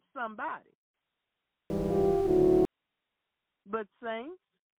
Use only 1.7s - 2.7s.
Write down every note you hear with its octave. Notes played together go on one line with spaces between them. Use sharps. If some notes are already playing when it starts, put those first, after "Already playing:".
Already playing: G#2 E3 G3
F4 G4
D2 C#3 F#3 E4 F#4